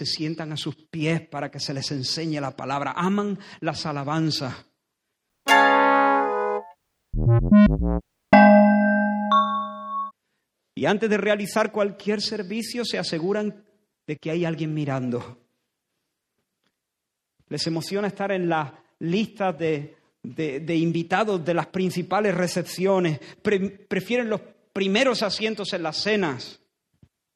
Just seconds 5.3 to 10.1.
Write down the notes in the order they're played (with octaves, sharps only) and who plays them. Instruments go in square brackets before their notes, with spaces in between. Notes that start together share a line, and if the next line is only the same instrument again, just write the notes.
[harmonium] G#3 G#4 B4 [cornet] C#4 [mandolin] C#5 F5 A5
[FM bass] D#1
A#2
F1
G#3
G#1
A#1
[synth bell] G#3 D#5 G#5 G6
C#6